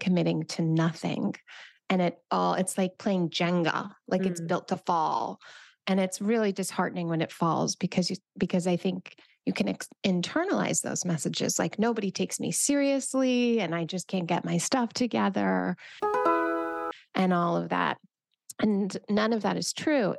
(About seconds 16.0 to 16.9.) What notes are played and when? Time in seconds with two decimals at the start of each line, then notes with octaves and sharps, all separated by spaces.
16.02 G#4
16.14 B4
16.25 E4